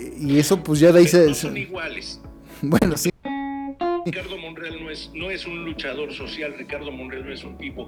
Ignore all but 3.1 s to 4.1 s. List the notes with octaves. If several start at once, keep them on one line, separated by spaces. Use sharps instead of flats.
C#4
F4